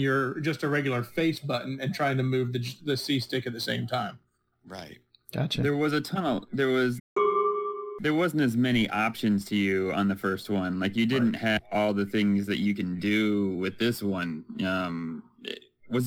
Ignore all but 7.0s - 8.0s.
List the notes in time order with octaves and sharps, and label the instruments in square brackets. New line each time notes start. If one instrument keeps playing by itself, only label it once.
[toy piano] G4 G#4 C6 D6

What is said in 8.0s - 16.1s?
there wasn't as many options to you on the first one. Like you didn't have all the things that you can do with this one. Um, was